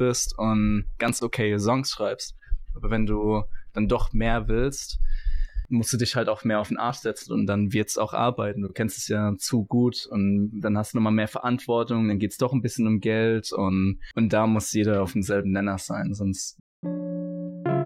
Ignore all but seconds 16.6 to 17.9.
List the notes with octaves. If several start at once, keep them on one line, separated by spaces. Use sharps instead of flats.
F3 D4 C#5
C#3 F#3 F4 E5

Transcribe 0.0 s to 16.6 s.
bist und ganz okay Songs schreibst. Aber wenn du dann doch mehr willst, musst du dich halt auch mehr auf den Arsch setzen und dann wird's auch arbeiten. Du kennst es ja zu gut und dann hast du nochmal mehr Verantwortung, dann geht's doch ein bisschen um Geld und, und da muss jeder auf demselben Nenner sein, sonst